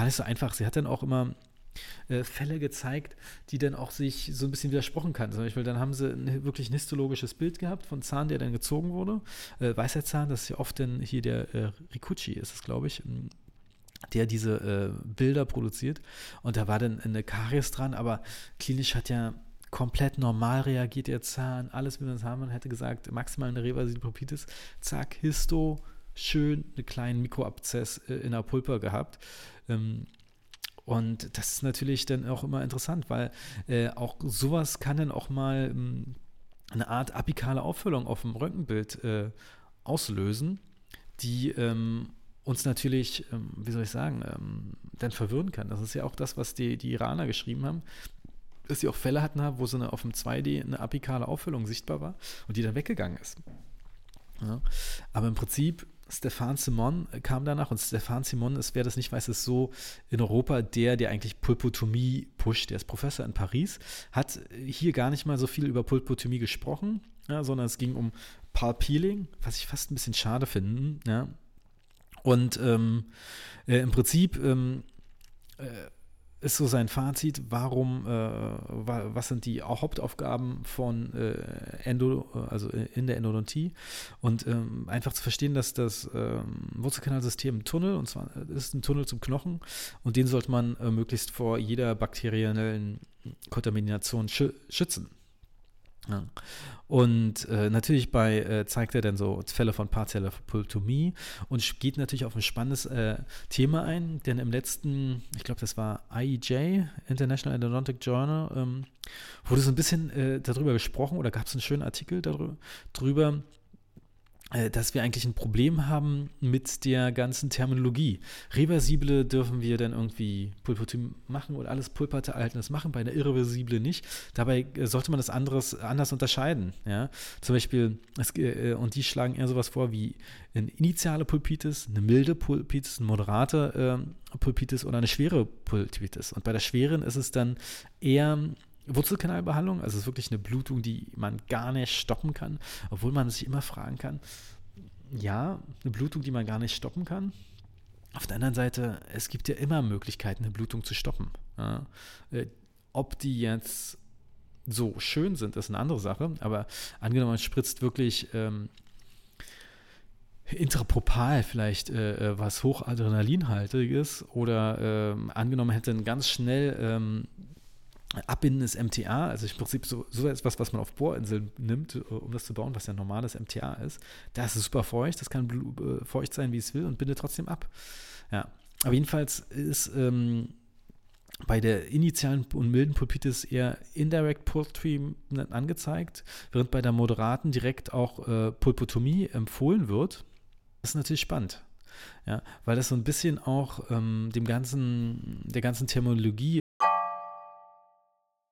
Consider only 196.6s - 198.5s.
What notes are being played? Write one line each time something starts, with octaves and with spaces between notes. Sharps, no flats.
D5 F5 G5 A5 C#6 D6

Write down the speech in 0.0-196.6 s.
nicht so einfach. Sie hat dann auch immer äh, Fälle gezeigt, die dann auch sich so ein bisschen widersprochen kann. Zum Beispiel, dann haben sie ein, wirklich ein histologisches Bild gehabt von Zahn, der dann gezogen wurde. Äh, Weisheitszahn, das ist ja oft dann hier der äh, Rikuchi, ist es, glaube ich, der diese äh, Bilder produziert. Und da war dann eine Karies dran, aber klinisch hat ja komplett normal reagiert der Zahn, alles wie man es haben. Man hätte gesagt, maximal eine reversible Pulpitis, zack, Histo, schön einen kleinen Mikroabzess äh, in der Pulpa gehabt. Ähm, und das ist natürlich dann auch immer interessant, weil äh, auch sowas kann dann auch mal ähm, eine Art apikale Auffüllung auf dem Röntgenbild äh, auslösen, die ähm, uns natürlich, ähm, wie soll ich sagen, ähm, dann verwirren kann. Das ist ja auch das, was die, die Iraner geschrieben haben, dass sie auch Fälle hatten, wo so eine, auf dem 2D eine apikale Auffüllung sichtbar war und die dann weggegangen ist. Ja. Aber im Prinzip, Stefan Simon kam danach und Stefan Simon ist, wer das nicht weiß, ist so in Europa der, der eigentlich Pulpotomie pusht. Der ist Professor in Paris, hat hier gar nicht mal so viel über Pulpotomie gesprochen, ja, sondern es ging um Pulp Peeling, was ich fast ein bisschen schade finde. Ja. Und ähm, äh, im Prinzip ähm, äh, ist so sein Fazit, warum, äh, was sind die Hauptaufgaben von äh, Endo, also in der Endodontie und ähm, einfach zu verstehen, dass das ähm, Wurzelkanalsystem ein Tunnel, und zwar ist ein Tunnel zum Knochen und den sollte man äh, möglichst vor jeder bakteriellen Kontamination schü schützen. Ja. Und äh, natürlich bei äh, zeigt er dann so Fälle von partieller Pultomie und geht natürlich auf ein spannendes äh, Thema ein, denn im letzten, ich glaube, das war IEJ, International Endodontic Journal, ähm, wurde so ein bisschen äh, darüber gesprochen oder gab es einen schönen Artikel darüber, dass wir eigentlich ein Problem haben mit der ganzen Terminologie. Reversible dürfen wir dann irgendwie Pulpotim machen oder alles pulperte Erhaltenes machen, bei der Irreversible nicht. Dabei äh, sollte man das anderes anders unterscheiden. Ja? Zum Beispiel, es, äh, und die schlagen eher sowas vor wie eine initiale Pulpitis, eine milde Pulpitis, eine moderate äh, Pulpitis oder eine schwere Pulpitis. Und bei der schweren ist es dann eher Wurzelkanalbehandlung, also es ist wirklich eine Blutung, die man gar nicht stoppen kann, obwohl man sich immer fragen kann, ja, eine Blutung, die man gar nicht stoppen kann. Auf der anderen Seite, es gibt ja immer Möglichkeiten, eine Blutung zu stoppen. Ja. Äh, ob die jetzt so schön sind, ist eine andere Sache, aber angenommen, man spritzt wirklich ähm, intrapropal vielleicht äh, äh was hochadrenalinhaltiges oder äh, angenommen hätte ganz schnell ähm, abbindendes MTA, also im Prinzip so, so etwas, was man auf Bohrinseln nimmt, äh, um das zu bauen, was ja normales MTA ist. Das ist super feucht, das kann äh, feucht sein, wie es will und bindet trotzdem ab. Ja, aber jedenfalls ist ähm, bei der initialen und milden Pulpitis eher Indirect Poultry angezeigt, während bei der moderaten direkt auch äh, Pulpotomie empfohlen wird. Das ist natürlich spannend. Ja, weil das so ein bisschen auch ähm, dem ganzen, der ganzen Terminologie